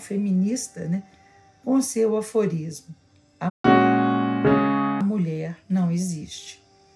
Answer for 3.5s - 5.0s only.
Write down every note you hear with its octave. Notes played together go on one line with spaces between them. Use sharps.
A#2 G#3 C#4 F#4
C#3 G#3 C#4